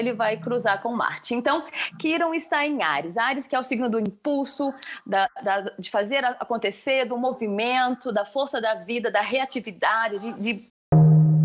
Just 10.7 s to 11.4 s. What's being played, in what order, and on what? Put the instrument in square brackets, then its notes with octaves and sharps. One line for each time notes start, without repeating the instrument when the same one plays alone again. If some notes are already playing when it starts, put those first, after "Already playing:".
[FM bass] D#3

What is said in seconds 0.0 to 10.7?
Ele vai cruzar com Marte. Então, Kiron está em Ares. Ares que é o signo do impulso, da, da, de fazer acontecer, do movimento, da força da vida, da reatividade, de, de